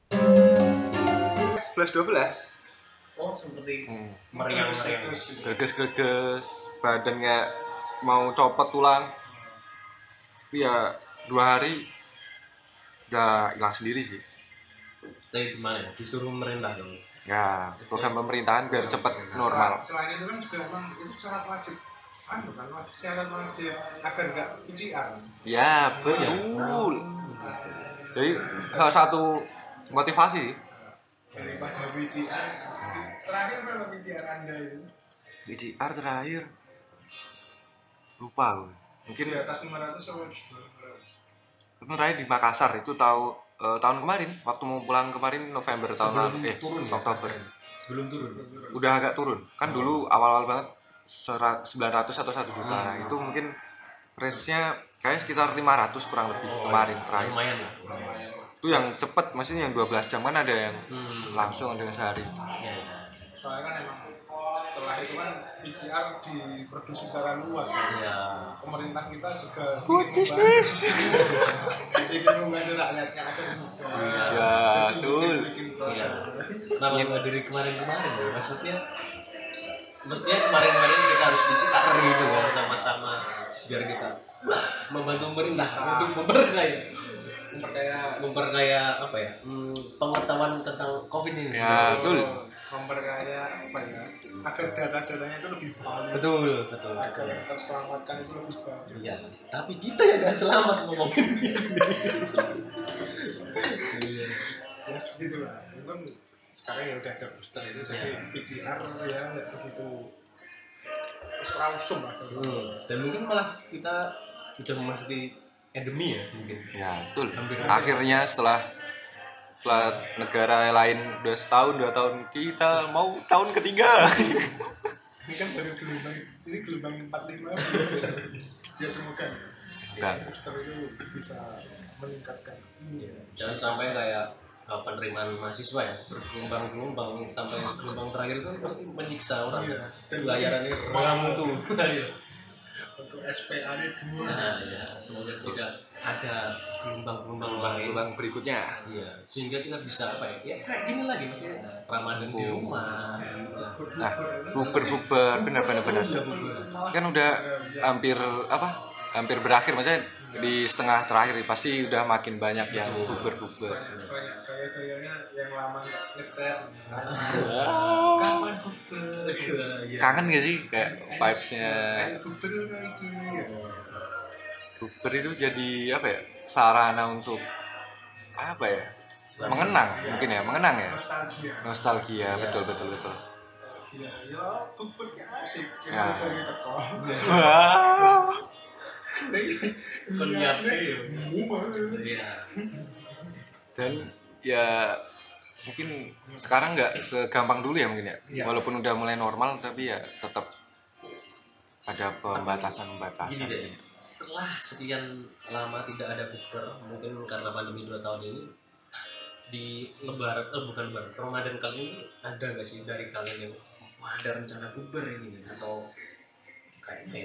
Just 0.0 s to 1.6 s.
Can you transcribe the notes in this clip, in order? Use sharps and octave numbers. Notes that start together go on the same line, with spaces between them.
C3 G3 G#3
G#3
C#4 F#4
D4 F4 F#4
F5
A3 G4 G#4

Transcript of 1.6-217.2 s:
11 12 Oh, seperti hmm. meriang-meriang. greges greges badannya mau copot tulang Tapi ya dua hari udah hilang sendiri sih Tapi gimana ya? Disuruh merintah dong. Ya program pemerintahan biar cepet normal. Selain itu kan juga emang itu syarat wajib. Anu kan wajib syarat wajib agar nggak PCR ya betul. Jadi salah satu motivasi. Daripada PCR terakhir berapa PCR anda itu PCR terakhir? Lupa aku. Mungkin di atas 500 atau di bawah? 500? itu terakhir di Makassar itu tahu eh, tahun kemarin waktu mau pulang kemarin November tahun Sebelum lalu eh turun ya? Oktober Sebelum turun. udah agak turun kan dulu awal-awal banget serat 900 atau 1 juta nah itu mungkin range nya kayak sekitar 500 kurang lebih kemarin terakhir Lumayan lah. itu yang cepet maksudnya yang 12 jam kan ada yang Hmm. langsung yang sehari Ya, ya. soalnya kan emang setelah itu kan PCR diproduksi secara luas ya. Ya. pemerintah kita juga membantu ingin membantu rakyatnya agar mudah Iya. Ya, betul. bikin- bikin Iya. produk. Kenapa nggak dari kemarin-kemarin ya? Maksudnya Mestinya kemarin-kemarin kita harus dicekar gitu kan sama-sama biar kita wah, membantu pemerintah untuk memperkaya memperkaya memperkaya apa ya hmm, pengetahuan tentang covid ini Ya, betul. Memperkaya apa ya agar data-datanya itu lebih valid betul betul agar terselamatkan itu lebih bagus Iya, tapi kita yang gak selamat ngomongin Iya. ya segitu lah untung sekarang ya udah ada booster itu jadi Ya. PCR ya nggak begitu langsung lah Hmm, Dan mungkin malah kita sudah memasuki endemi ya mungkin. ya betul Hampir-hampir. akhirnya setelah setelah negara lain udah setahun dua tahun kita mau tahun ketiga ini kan baru gelombang ini gelombang 45 ya semoga Enggak. booster itu bisa meningkatkan ini ya Jangan sampai kayak uh, penerimaan mahasiswa ya bergelombang-gelombang sampai gelombang terakhir itu pasti menyiksa orang. Iya. Dan bayarannya ramutu. Iya. Untuk SPA nya dua Nah, ya, semoga tidak ada gelombang-gelombang lain. gelombang berikutnya Iya, sehingga kita bisa apa ya? Ya kayak gini lagi maksudnya Ramadan di rumah. gitu. nah buber buber bener bener bener Iya, bener. kan udah hampir apa hampir berakhir maksudnya di setengah terakhir pasti udah makin banyak yang buber buber yang lama Kapan? Iya. kangen gak sih? Kayak vibesnya. Buber lagi itu jadi apa ya? Sarana untuk apa ya? Mengenang mungkin ya mengenang ya? Nostalgia. Nostalgia betul betul betul. Iya, ya ya asik. Ya. Penyiapnya ya. Umum. Iya. dan ya mungkin sekarang nggak segampang dulu ya mungkin ya Iya. walaupun udah mulai normal tapi ya tetap ada Gini pembatasan-pembatasan deh, setelah sekian lama tidak ada bukber, mungkin karena pandemi dua tahun ini di lebaran, eh bukan lebaran, Ramadan kali ini ada nggak sih dari kalian yang wah ada rencana bukber ini atau kayaknya